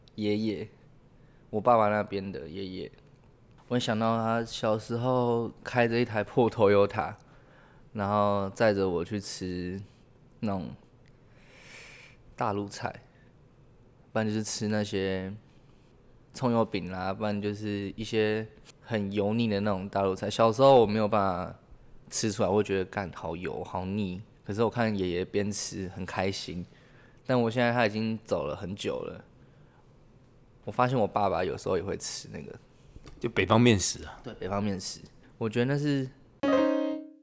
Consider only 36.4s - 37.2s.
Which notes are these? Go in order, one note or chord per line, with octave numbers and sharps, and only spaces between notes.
C#4 D#4 C5 D#5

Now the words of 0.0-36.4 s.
爷爷，我爸爸那边的爷爷。我想到他小时候开着一台破 Toyota，然后载着我去吃那种大陆菜，不然就是吃那些葱油饼啦，不然就是一些很油腻的那种大陆菜。小时候我没有办法吃出来，会觉得干好油好腻。可是我看爷爷边吃很开心，但我现在他已经走了很久了。我发现我爸爸有时候也会吃那个就北方面食啊，对北方面食，我觉得那是